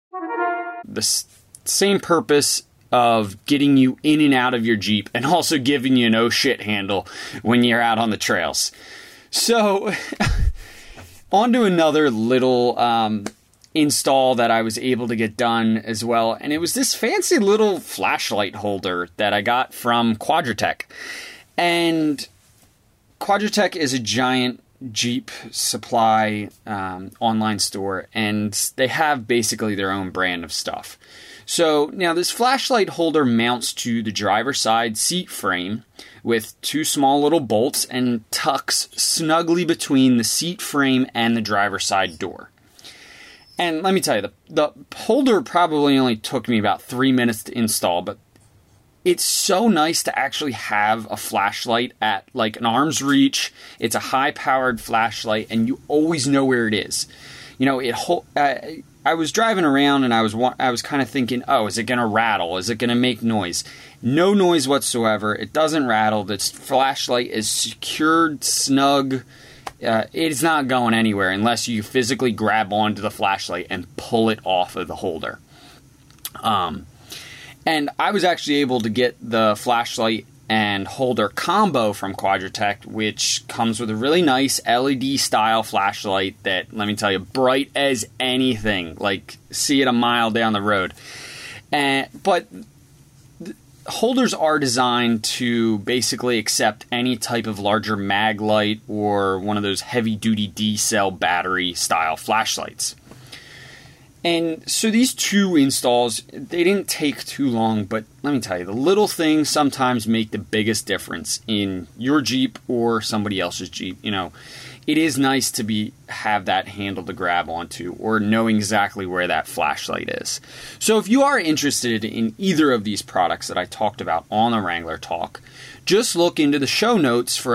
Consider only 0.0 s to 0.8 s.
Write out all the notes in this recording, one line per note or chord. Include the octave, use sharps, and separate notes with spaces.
F#4
E4
A#4
F4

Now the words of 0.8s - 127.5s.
the same purpose of getting you in and out of your Jeep and also giving you an no shit handle when you're out on the trails. So, on to another little um, install that I was able to get done as well. And it was this fancy little flashlight holder that I got from Quadratec. And Quadratec is a giant Jeep supply um, online store, and they have basically their own brand of stuff. So now this flashlight holder mounts to the driver's side seat frame with two small little bolts and tucks snugly between the seat frame and the driver's side door. And let me tell you, the, the holder probably only took me about three minutes to install, but it's so nice to actually have a flashlight at like an arm's reach. It's a high powered flashlight, and you always know where it is. You know, it. Uh, I was driving around and I was I was kind of thinking, oh, is it going to rattle? Is it going to make noise? No noise whatsoever. It doesn't rattle. The flashlight is secured, snug. Uh, it's not going anywhere unless you physically grab onto the flashlight and pull it off of the holder. Um, and I was actually able to get the flashlight and holder combo from Quadratec, which comes with a really nice LED style flashlight that, let me tell you, bright as anything. Like, see it a mile down the road. And, but holders are designed to basically accept any type of larger mag light or one of those heavy duty D cell battery style flashlights. And so these two installs, they didn't take too long, but let me tell you, the little things sometimes make the biggest difference in your Jeep or somebody else's Jeep. You know, it is nice to be have that handle to grab onto or knowing exactly where that flashlight is. So if you are interested in either of these products that I talked about on the Wrangler Talk, just look into the show notes for